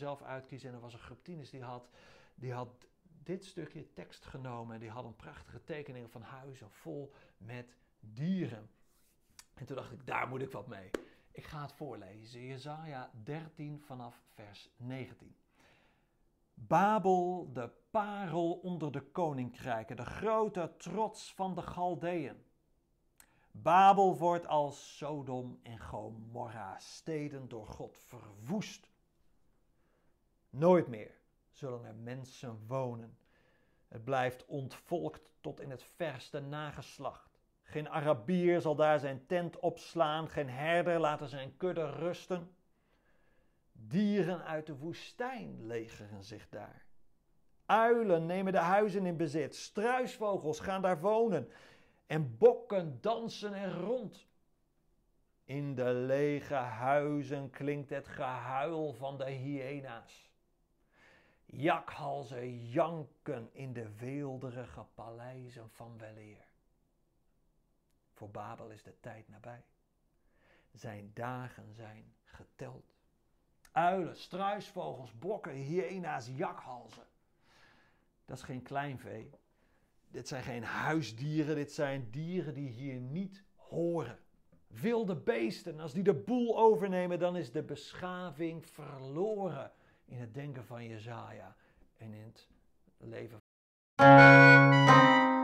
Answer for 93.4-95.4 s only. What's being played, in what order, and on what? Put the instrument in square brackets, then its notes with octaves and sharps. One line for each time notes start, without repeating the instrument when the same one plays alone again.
[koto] C#3 C#4
[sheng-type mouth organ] B4 C#6
B5
[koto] C4 D#4